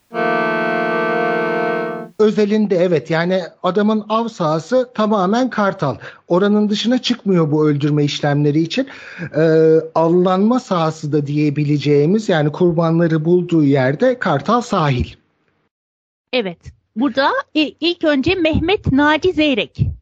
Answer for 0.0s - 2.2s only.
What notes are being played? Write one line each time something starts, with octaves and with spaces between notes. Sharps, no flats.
D#3 F3 A3 A#3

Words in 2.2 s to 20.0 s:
özelinde evet yani adamın av sahası tamamen Kartal. Oranın dışına çıkmıyor bu öldürme işlemleri için. Ee, avlanma sahası da diyebileceğimiz yani kurbanları bulduğu yerde Kartal sahil. Evet. Burada ilk önce Mehmet Naci Zeyrek.